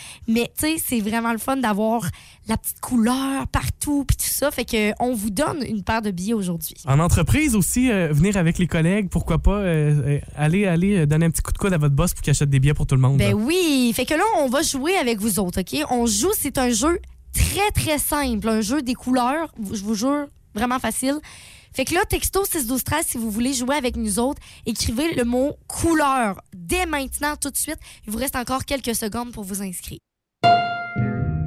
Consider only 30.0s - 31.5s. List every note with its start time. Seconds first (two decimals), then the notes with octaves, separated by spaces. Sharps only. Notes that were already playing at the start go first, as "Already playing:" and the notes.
30.44 F5
30.96 B2 G#3
31.15 F#1 D#2 B2